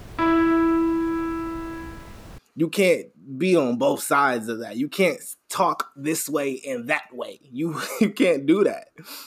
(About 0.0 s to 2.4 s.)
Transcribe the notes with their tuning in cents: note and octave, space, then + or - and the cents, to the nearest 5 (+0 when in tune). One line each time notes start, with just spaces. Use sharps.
E4 +0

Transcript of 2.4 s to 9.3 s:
You can't be on both sides of that. You can't talk this way and that way. You you can't do that.